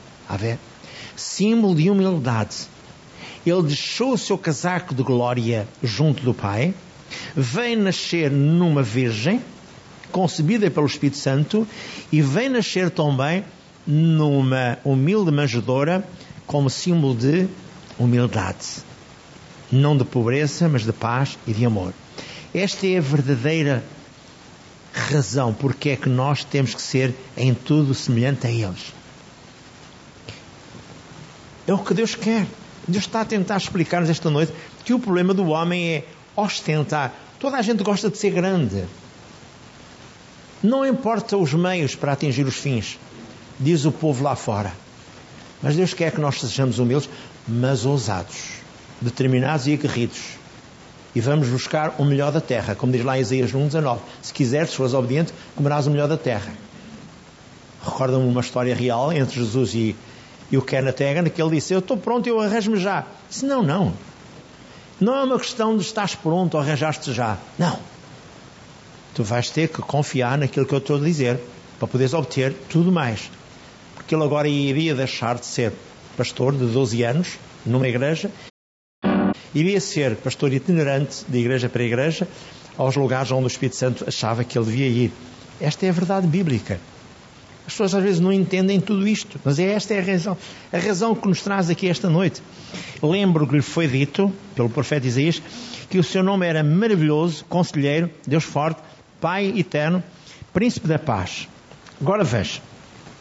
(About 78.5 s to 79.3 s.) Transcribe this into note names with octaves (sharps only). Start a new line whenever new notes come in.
G2 F#3 A#3 D4